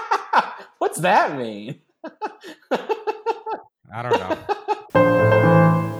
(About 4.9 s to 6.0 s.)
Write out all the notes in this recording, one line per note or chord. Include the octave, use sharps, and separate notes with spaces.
A#1 C5
A2
C5
E3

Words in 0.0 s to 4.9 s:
What's that mean? I don't know.